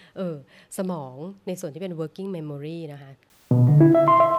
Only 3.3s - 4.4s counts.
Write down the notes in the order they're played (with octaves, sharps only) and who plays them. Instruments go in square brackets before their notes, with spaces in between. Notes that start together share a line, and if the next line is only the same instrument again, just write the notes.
[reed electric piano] B2
D3
E4
E5
C6
E5